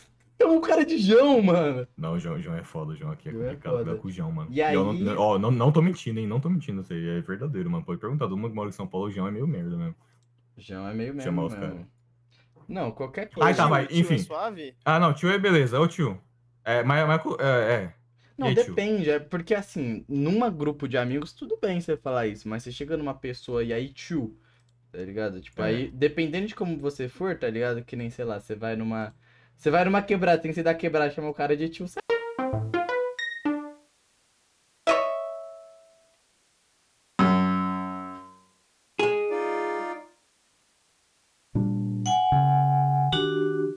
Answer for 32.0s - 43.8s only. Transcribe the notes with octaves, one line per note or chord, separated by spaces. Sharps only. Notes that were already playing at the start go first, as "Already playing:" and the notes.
A#4
C4
A2
F4
B4
A#6
D4
C#5 D#5 E5
F#2
G#3 G#4
D#4 F4 D5
A#2 G3 D4
F#5 G#5
C#3
D#3 D4 F#4 G4